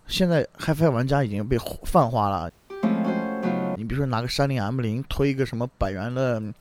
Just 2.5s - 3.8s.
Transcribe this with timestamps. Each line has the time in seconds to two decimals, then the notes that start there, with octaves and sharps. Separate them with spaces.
2.70 G4
2.83 F3 G#3 A3 C4 C#4 E4
3.04 C#4 F#4 C5
3.42 C#3 F#3 A3 B3 D#4 F4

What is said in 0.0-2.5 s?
现在 HiFi 玩家已经被泛化了。